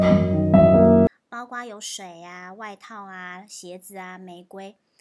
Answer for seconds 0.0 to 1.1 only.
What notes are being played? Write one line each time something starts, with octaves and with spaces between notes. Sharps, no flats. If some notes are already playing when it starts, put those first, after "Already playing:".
Already playing: F#2 D#5
F#2
D#3
F#2 E5
A#3